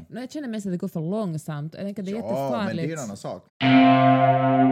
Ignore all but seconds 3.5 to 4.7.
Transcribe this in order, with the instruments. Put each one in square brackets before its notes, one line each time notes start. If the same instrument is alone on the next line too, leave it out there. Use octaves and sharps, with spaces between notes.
[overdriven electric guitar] C3 [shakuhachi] F5